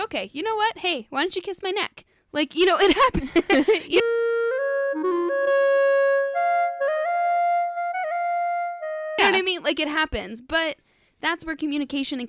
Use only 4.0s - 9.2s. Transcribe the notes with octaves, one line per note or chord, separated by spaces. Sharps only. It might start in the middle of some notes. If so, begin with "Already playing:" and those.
Already playing: A#4
C5
C#5
D#4
F#4
F4
C#5
C#5
F5
C#5
D#5
F5
F5
F#5
D#5
F5
D#5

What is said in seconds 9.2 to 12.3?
know what I mean? Like it happens. But that's where communication and